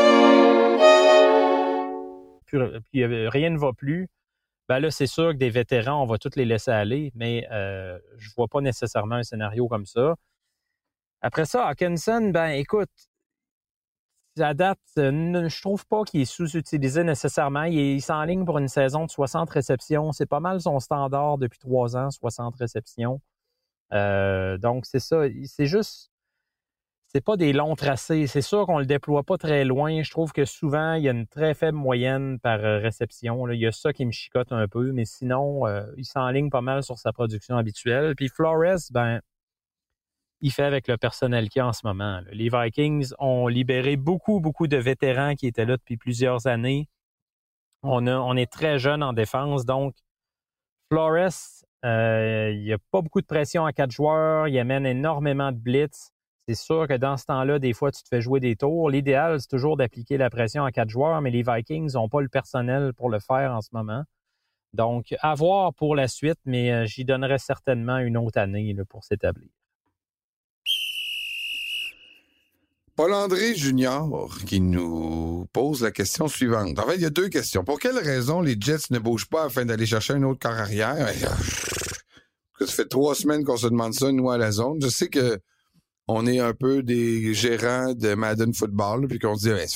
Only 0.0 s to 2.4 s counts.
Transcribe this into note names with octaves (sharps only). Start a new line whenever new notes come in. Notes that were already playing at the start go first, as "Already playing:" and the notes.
Already playing: A#3 C#4 F4 D5
C#4 F#4 A4 D#5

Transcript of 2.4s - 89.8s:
plus, puis euh, rien ne va plus. Ben là, c'est sûr que des vétérans, on va tous les laisser aller, mais euh, je vois pas nécessairement un scénario comme ça. Après ça, Hawkinson, ben écoute, à date, euh, je trouve pas qu'il est sous-utilisé nécessairement. Il, s'enligne pour une saison de 60 réceptions. C'est pas mal son standard depuis trois ans, 60 réceptions. Euh, donc, c'est ça. C'est juste, c'est pas des longs tracés. C'est sûr qu'on le déploie pas très loin. Je trouve que souvent, il y a une très faible moyenne par euh, réception. Il y a ça qui me chicote un peu, mais sinon, il s'enligne pas mal sur sa production habituelle. Puis Flores, ben, il fait avec le personnel qu'il y a en ce moment. Les Vikings ont libéré beaucoup, beaucoup de vétérans qui étaient là depuis plusieurs années. On, a, on est très jeune en défense, donc Flores, euh, il n'y a pas beaucoup de pression à quatre joueurs, il amène énormément de blitz. C'est sûr que dans ce temps-là, des fois, tu te fais jouer des tours. L'idéal, c'est toujours d'appliquer la pression à quatre joueurs, mais les Vikings n'ont pas le personnel pour le faire en ce moment. Donc, à voir pour la suite, mais euh, j'y donnerais certainement une autre année là, pour s'établir. Paul-André Junior qui nous pose la question suivante. En fait, il y a deux questions. Pour quelle raison les Jets ne bougent pas afin d'aller chercher un autre corps arrière? Que ça fait trois semaines qu'on se demande ça, nous, à la zone. Je sais que on est un peu des gérants de Madden Football, puis qu'on se dit, Ben, c'est